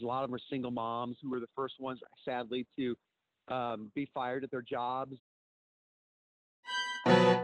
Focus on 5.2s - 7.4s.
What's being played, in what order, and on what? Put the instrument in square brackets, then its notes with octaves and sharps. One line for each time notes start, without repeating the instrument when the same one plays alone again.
[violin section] B5 G6
[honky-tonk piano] B2 F3 F#3 [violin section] B4 A5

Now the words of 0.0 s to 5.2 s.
A lot of them are single moms who were the first ones, sadly, to um, be fired at their jobs.